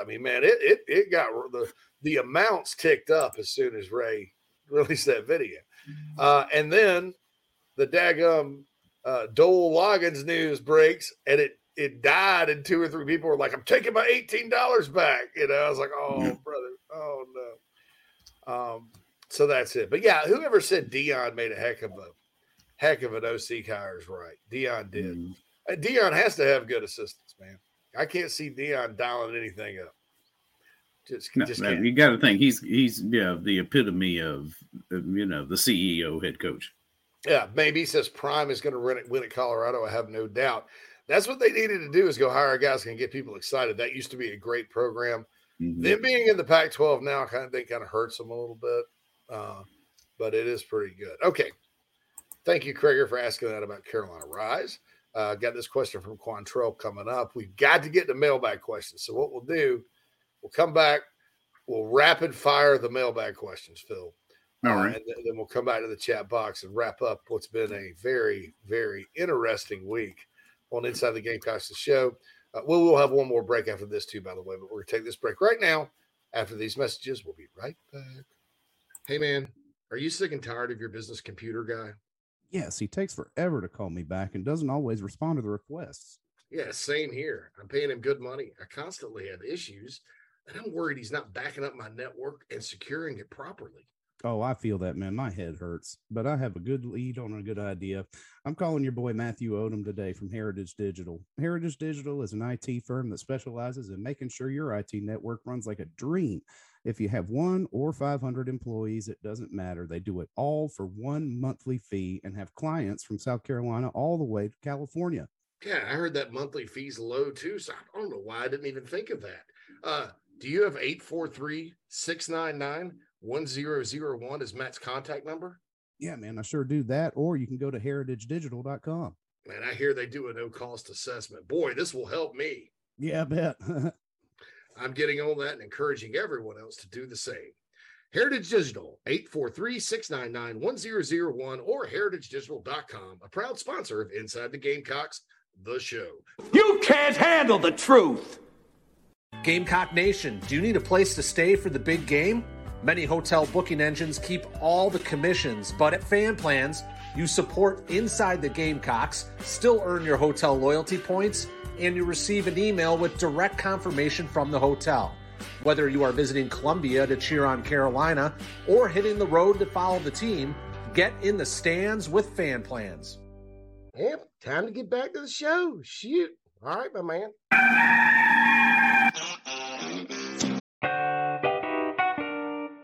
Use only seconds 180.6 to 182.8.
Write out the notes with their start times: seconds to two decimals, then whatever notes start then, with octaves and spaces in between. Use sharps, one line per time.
180.83 D3 F#4 C5 F#5 G6
181.43 G4 B4 D#5 F5 G5
181.63 D#4 F#4 G4 B4 E5
181.99 F#4 F#5
182.18 D4 A#4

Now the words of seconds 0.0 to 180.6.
I mean, man, it it it got the the amounts ticked up as soon as Ray released that video. Uh, and then the daggum uh, Dowell Loggins news breaks, and it it died, and two or three people were like, "I'm taking my eighteen dollars back." You know, I was like, "Oh, brother, oh no." Um, so that's it. But yeah, whoever said Deion made a heck of a heck of an OC hire is right. Deion did. Uh, Deion has to have good assistants, man. I can't see Deion dialing anything up. Just, No, just no, you got to think he's he's yeah the epitome of you know the CEO head coach. Yeah, maybe he says Prime is going to win it, win at Colorado. I have no doubt. That's what they needed to do is go hire a guy to get people excited. That used to be a great program. Mhm. Them being in the Pac-12 now, kind of think kind of hurts them a little bit, uh, but it is pretty good. Okay, thank you, Krager, for asking that about Carolina Rise. Uh, got this question from Quantrell coming up. We've got to get the mailbag questions. So what we'll do, we'll come back. We'll rapid fire the mailbag questions, Phil. All right. Uh, and then- then we'll come back to the chat box and wrap up what's been a very, very interesting week on Inside the Gamecocks, the show. Uh, we will have one more break after this, too, by the way, but we're going to take this break right now. After these messages, we'll be right back. Hey, man, are you sick and tired of your business computer guy? Yes, he takes forever to call me back and doesn't always respond to the requests. Yeah, same here. I'm paying him good money. I constantly have issues, and I'm worried he's not backing up my network and securing it properly. Oh, I feel that, man. My head hurts, but I have a good lead on a good idea. I'm calling your boy Matthew Odom today from Heritage Digital. Heritage Digital is an IT firm that specializes in making sure your IT network runs like a dream. If you have one or 500 employees, it doesn't matter. They do it all for one monthly fee and have clients from South Carolina all the way to California. Yeah, I heard that monthly fee's low too. So I don't know why I didn't even think of that. Uh, do you have 843 699 1001 as Matt's contact number? Yeah, man, I sure do that. Or you can go to heritagedigital.com. Man, I hear they do a no cost assessment. Boy, this will help me. Yeah, I bet. I'm getting on that and encouraging everyone else to do the same. Heritage Digital, 843-699-1001 or heritagedigital.com, a proud sponsor of Inside the Gamecocks, the show. You can't handle the truth. Gamecock Nation, do you need a place to stay for the big game? Many hotel booking engines keep all the commissions, but at Fan Plans, you support inside the Gamecocks, still earn your hotel loyalty points, and you receive an email with direct confirmation from the hotel. Whether you are visiting Columbia to cheer on Carolina or hitting the road to follow the team, get in the stands with Fan Plans. Yep, time to get back to the show. Shoot. All right, my man.